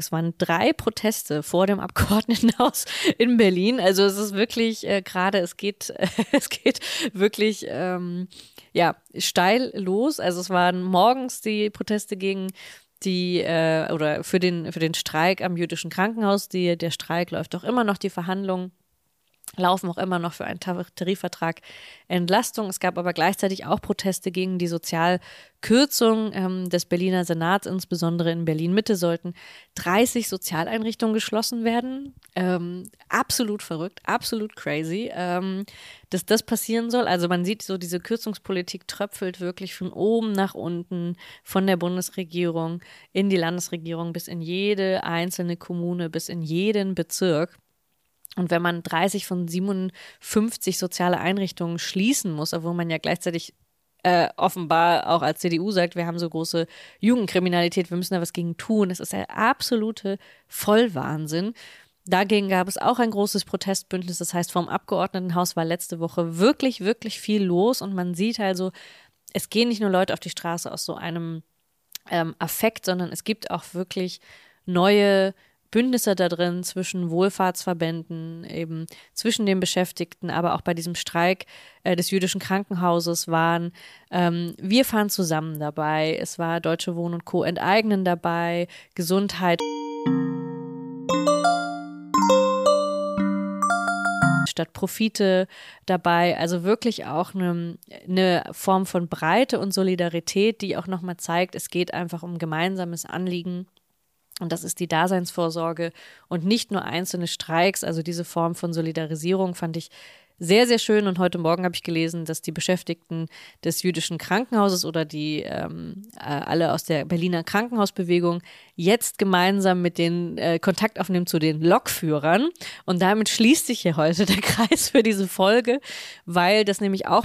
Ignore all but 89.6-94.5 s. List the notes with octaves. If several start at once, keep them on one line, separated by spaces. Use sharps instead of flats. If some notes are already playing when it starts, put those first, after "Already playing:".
Already playing: D4 A#4 A#5
D3 F3 C4
F3 D4 C5 C6
D5 D6
F5 F6
G3 D4 A#5 C6
C5 C6
D5 D6
G3 D4
D6
F5 F6
F5 F6
F5 F6
D3 F3 C4 F5 F6